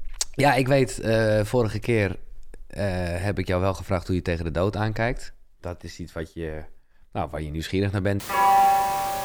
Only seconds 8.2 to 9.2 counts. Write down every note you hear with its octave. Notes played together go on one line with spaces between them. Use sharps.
G3 C#5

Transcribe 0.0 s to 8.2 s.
ja, ik weet, eh, vorige keer heb ik jou wel gevraagd hoe je tegen de dood aankijkt. Dat is iets wat je, nou, waar je nieuwsgierig naar bent.